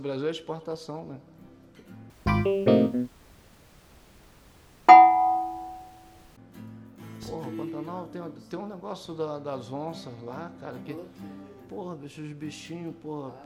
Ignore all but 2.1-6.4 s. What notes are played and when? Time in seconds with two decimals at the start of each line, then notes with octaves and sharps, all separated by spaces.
2.26 G#1 F4 G5 B5 D6
2.45 G3
2.66 A2 C3 D#3 F3 A#3 D#4
2.94 B2
4.88 E4 F#5 G#5 B5 D#6